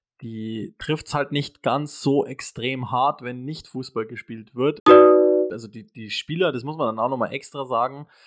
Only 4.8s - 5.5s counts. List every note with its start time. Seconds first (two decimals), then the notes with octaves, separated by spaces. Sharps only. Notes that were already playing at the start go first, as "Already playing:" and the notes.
4.86 D#4 F#4 B4 D5 D#6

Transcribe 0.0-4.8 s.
die trifft's halt nicht ganz so extrem hart, wenn nicht Fußball gespielt wird.